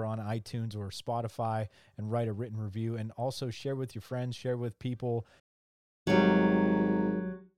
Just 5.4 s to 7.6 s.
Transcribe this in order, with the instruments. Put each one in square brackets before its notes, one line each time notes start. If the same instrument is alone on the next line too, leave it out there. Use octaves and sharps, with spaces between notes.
[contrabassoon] G#1 [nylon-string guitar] F#3 G3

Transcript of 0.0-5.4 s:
on iTunes or Spotify and write a written review. And also share with your friends, share with people.